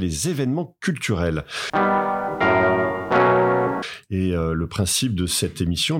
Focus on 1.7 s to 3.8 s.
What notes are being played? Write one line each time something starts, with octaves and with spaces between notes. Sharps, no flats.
D#3 G3 B3
F#2 A2 A#4 F5
B2 F#3 A3 A#3 C#4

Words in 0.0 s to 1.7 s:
les événements culturels.